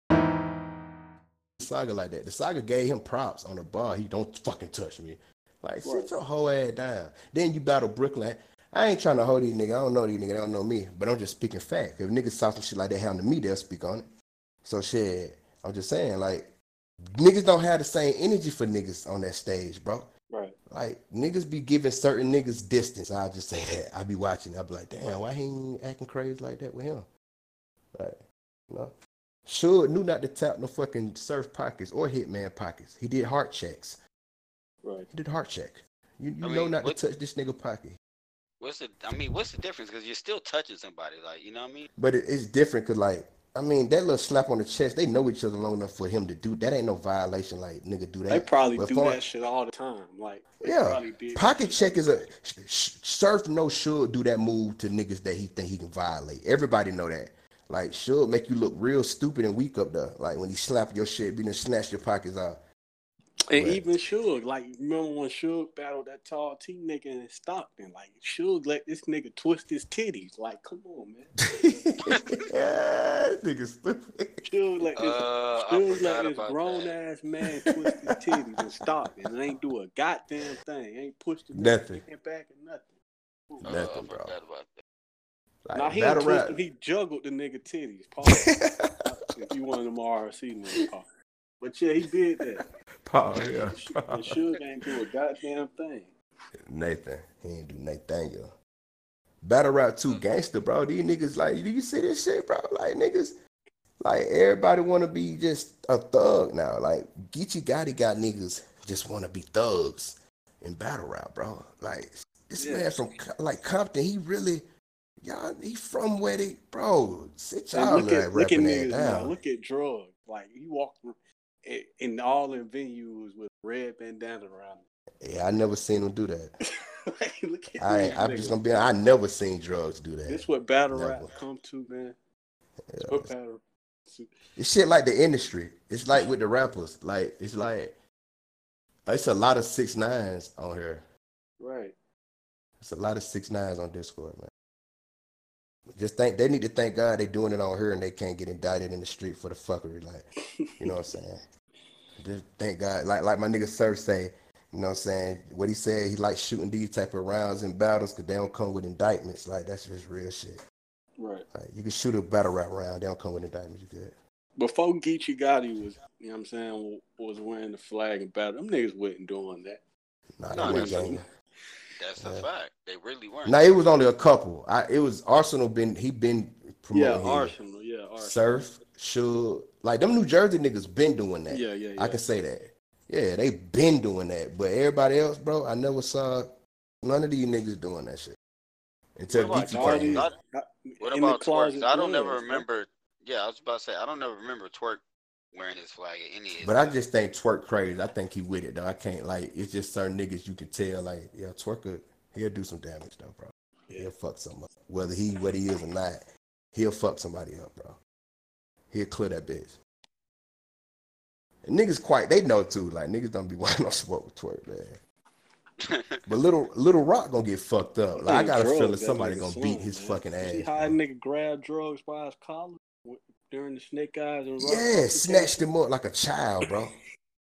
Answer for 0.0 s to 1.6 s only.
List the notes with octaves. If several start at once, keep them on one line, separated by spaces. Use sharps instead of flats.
E2 G#2 D#3 D#4 E4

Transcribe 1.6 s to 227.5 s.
saga like that? The saga gave him props on the bar. He don't fucking touch me. Like Right. sit your whole ass down. Then you battle Brooklyn. I ain't trying to hold these niggas. I don't know these niggas. They don't know me. But I'm just speaking fact. If niggas talk some shit like that happen to me, they'll speak on it. So shit, I'm just saying, like, niggas don't have the same energy for niggas on that stage, bro. Right. Like niggas be giving certain niggas distance. I'll just say that. I be watching. I'll be like, damn, why he ain't acting crazy like that with him? Like, you know. Sure knew not to tap no fucking surf pockets or hitman pockets. He did heart checks. Right. He did heart check. You, you I know mean, not what- to touch this nigga pocket. What's the? I mean, what's the difference? Because you're still touching somebody. Like you know what I mean? But it, it's different because, like, I mean, that little slap on the chest, they know each other long enough for him to do that. Ain't no violation, like, nigga, do that. They probably But do that shit all the time. Like Yeah, pocket check is a surf. No, should do that move to niggas that he think he can violate. Everybody know that. Like, should make you look real stupid and weak up there. Like when he slap your shit, be done snatch your pockets out. And Right. even Suge, like remember when Suge battled that tall T nigga in Stockton? Like Suge let this nigga twist his titties. Like, come on, man. yeah, nigga stupid. Suge let this, Uh, I Suge let this about grown that. ass man twist his titties in Stockton and ain't do a goddamn thing. Ain't pushed the Nothing. nigga back and nothing. Uh, Nothing, I bro. forgot. Like, now he ain't battle twist he juggled the nigga titties. Pause. if you one of them RC niggas. Pause. But yeah, he did that. Paul, yeah. And Suge ain't do a goddamn thing. Nathan, he ain't do Nathaniel. Battle rap two mm. gangster, bro. These niggas like, do you see this shit, bro? Like niggas, like everybody want to be just a thug now. Like Geechee Gotti got niggas just want to be thugs in battle rap, bro. Like this Yeah. man from like Compton, he really, y'all, he from where they, bro. Sit And y'all look at like look at niggas that now. down. Look at drugs. Like he walked in, all in venues with red bandana around. Yeah, I never seen him do that. like, look at I, I'm niggas. just gonna be. I never seen drugs do that. This what battle Never. rap come to, man. Yeah. what battle. It's shit like the industry. It's like with the rappers. Like it's like it's a lot of six nines on here. Right. It's a lot of six nines on Discord, man. Just think they need to thank God they doing it on her and they can't get indicted in the street for the fuckery. Like, you know what I'm saying? Just thank God. Like like my nigga Sir say, you know what I'm saying? What he said, he likes shooting these type of rounds in battles because they don't come with indictments. Like that's just real shit. Right. Like you can shoot a battle rap round, they don't come with indictments. You good? Before Geechee Gotti was, you know what I'm saying, was wearing the flag and battle, them niggas wasn't doing that. Nah, No, they they wasn't wasn't. gang. That's a fact. They really weren't. Now it was only a couple. I it was Arsenal been he been Yeah, promoting his Arsenal. Yeah, Arsenal. surf, should like them New Jersey niggas been doing that. Yeah, yeah, yeah. I can say that. Yeah, they been doing that. But everybody else, bro, I never saw none of these niggas doing that shit. Until What about Geechee came. Not- What What about twerk? I don't never was, remember. Yeah, I was about to say I don't never remember twerk wearing his flag at any. But I just think twerk crazy. I think he with it though. I can't like it's just certain niggas you can tell like yeah, twerk could- he'll do some damage though, bro. He'll fuck something up. Whether he what he is or not, he'll fuck somebody up, bro. He'll clear that bitch. And niggas quite they know too. Like niggas don't be wanting no smoke with twerk, man. But little little rock gonna get fucked up. Like I got a feeling somebody gonna slung, beat his man. fucking See ass. how a nigga grab drugs by his collar during the snake eyes and Yeah, snatched him up like a child, bro.